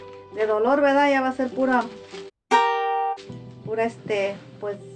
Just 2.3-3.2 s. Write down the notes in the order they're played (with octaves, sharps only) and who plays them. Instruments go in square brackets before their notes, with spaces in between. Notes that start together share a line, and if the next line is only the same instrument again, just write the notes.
[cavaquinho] G4 A#4 G5 A#5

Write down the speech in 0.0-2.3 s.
de dolor, ¿verdad? Ya va a ser pura,